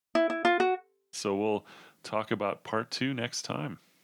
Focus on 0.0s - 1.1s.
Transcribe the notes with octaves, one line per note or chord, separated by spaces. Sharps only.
E4
E4
F4
F#4